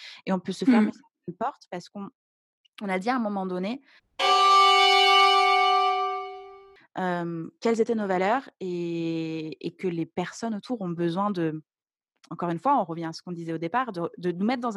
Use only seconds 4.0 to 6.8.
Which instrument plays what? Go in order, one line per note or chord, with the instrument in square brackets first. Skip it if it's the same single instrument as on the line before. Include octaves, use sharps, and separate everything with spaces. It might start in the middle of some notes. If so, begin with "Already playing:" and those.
[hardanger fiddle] G4 F#5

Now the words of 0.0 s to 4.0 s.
et on peut se fermer mmh. une porte parce qu'on on a dit à un moment donné